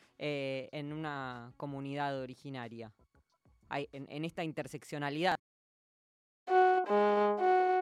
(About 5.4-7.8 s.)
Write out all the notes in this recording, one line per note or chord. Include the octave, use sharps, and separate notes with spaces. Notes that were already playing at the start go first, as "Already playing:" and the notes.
F#4
G#3
F#4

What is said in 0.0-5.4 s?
eh, en una comunidad originaria? Hay, en, en esta interseccionalidad